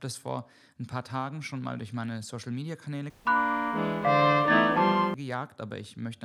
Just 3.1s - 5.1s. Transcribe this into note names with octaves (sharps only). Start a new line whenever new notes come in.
A#3 D4 B5 D6 F#6
E3 G#3 D4
D3 C5 D5 F5
E3 A3 B3 D#4 E4 G#6 A6
F3 G3 C5 A5 C6 D6